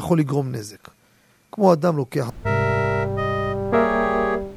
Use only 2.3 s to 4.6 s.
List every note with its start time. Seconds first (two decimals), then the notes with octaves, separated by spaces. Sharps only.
2.45 G#2 C3 G3 A#4 E5
3.17 D#5
3.72 A#3 G4 G#4 A#4 C#5 E5